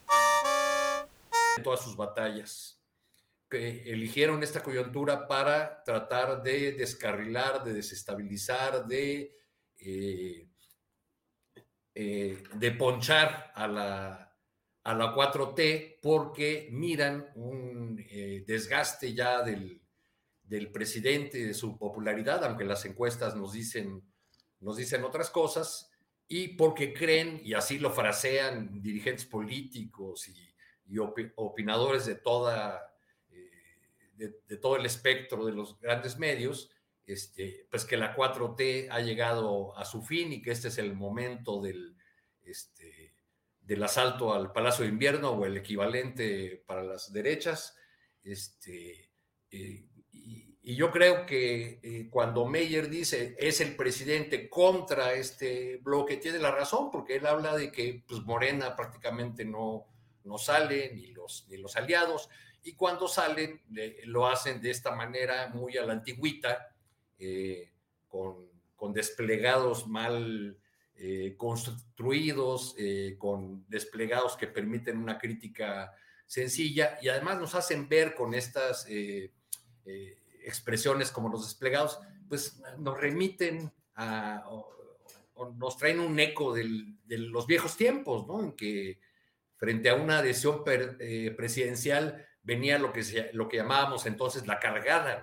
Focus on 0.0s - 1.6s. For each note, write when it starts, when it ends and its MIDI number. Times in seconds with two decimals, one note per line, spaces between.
0.10 0.39 74
0.10 0.39 82
0.10 0.39 86
0.44 0.98 61
0.44 0.98 74
1.33 1.54 70
1.33 1.54 82